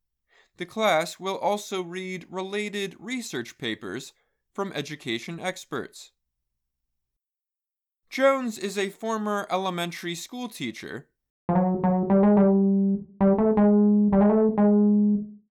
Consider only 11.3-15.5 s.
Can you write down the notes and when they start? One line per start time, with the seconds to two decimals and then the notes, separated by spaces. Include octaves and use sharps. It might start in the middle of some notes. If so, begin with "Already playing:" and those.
11.49 F3
11.55 F#3
11.84 F#3
12.10 G3
12.23 G#3
12.37 G3
13.21 G3
13.38 A3
13.57 G#3
14.12 G3
14.21 G#3
14.30 A3
14.58 G#3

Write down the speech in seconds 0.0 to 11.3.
The class will also read related research papers from education experts. Jones is a former elementary school teacher